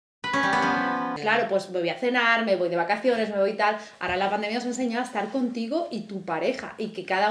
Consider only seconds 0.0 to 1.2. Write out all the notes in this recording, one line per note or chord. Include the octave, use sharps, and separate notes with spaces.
B4
C#4
G3
B3
F3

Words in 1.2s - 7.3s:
Eh, Claro, pues me voy a cenar, me voy de vacaciones, me voy tal. Ahora la pandemia nos ha enseñado a estar contigo y tu pareja, y que cada